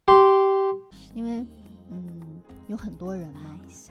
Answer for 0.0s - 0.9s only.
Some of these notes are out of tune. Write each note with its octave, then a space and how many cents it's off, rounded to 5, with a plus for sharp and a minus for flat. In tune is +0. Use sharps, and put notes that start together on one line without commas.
G4 -10 C6 -5